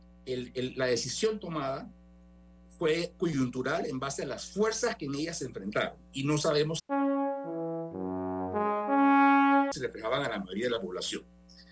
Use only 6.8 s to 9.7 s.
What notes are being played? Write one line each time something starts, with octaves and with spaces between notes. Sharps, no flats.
C#4
E3
F#2
G#3
C#4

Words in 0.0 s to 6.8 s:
El- el- la decisión tomada fue coyuntural en base a las fuerzas que en ella se enfrentaron y no sabemos